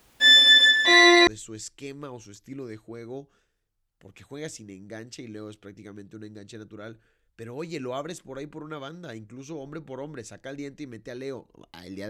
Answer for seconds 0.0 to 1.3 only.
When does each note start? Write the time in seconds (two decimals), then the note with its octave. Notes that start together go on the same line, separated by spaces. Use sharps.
0.21 A6
0.87 F4 B6